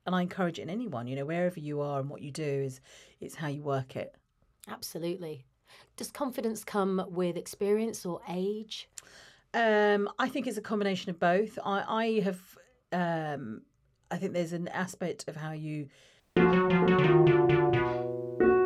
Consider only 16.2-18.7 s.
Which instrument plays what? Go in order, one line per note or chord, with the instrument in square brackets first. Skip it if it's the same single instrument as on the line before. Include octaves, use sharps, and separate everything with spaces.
[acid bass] F3 [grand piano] F#4
[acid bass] F#3
F3
[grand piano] F#4
[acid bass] F#3
D3
[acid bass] D#3 [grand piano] F4
[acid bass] D3
D3
B2
[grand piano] F#4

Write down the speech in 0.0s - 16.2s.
And I encourage it in anyone, you know, wherever you are and what you do is it's how you work it. Absolutely. Does confidence come with experience or age? Um, I think it's a combination of both. I, I have, um, I think there's an aspect of how you